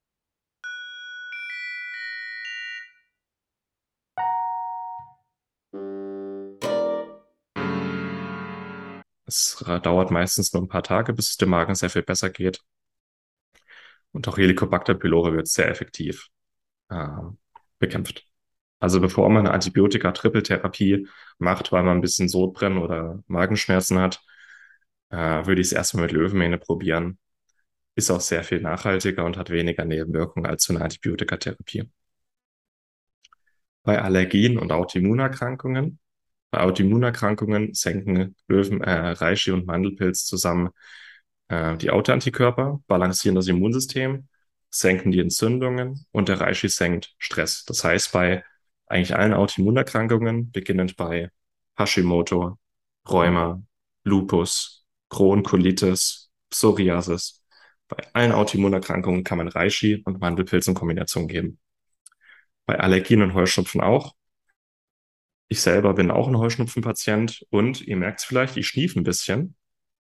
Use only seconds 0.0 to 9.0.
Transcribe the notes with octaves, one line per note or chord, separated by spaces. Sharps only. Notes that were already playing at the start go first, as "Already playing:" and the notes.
F#6
D7
B6
A#6
F7
F#5 A#5
G2
E1 A#4 B4 D5
G2 C#3 F#3 A3